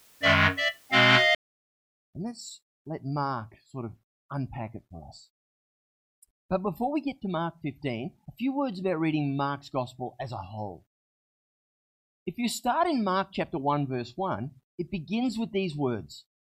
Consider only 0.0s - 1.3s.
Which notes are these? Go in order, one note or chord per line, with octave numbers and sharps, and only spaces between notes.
F#2 D#3 G#3 D5 E5
D5 E5
B2 G#3 C4 D#5 F5